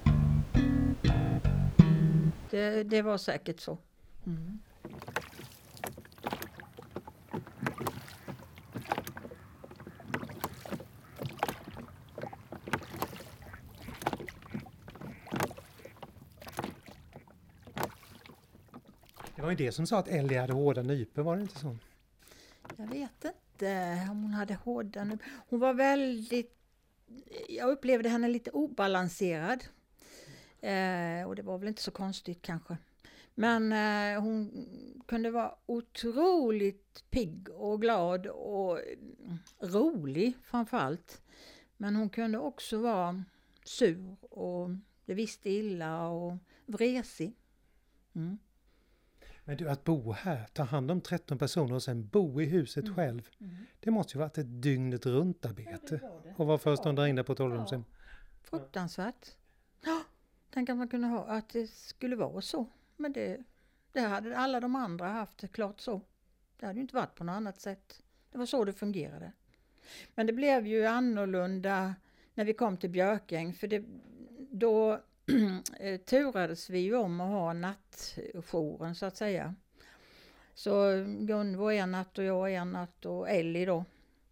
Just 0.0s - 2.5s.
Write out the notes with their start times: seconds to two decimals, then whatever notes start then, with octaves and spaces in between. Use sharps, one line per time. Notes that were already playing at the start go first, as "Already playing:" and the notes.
0.06 G1 D2
0.54 E1 B3 C#4
1.04 D1 B1 C3 D#3
1.44 F#1
1.79 D#3 E3 F#3 G3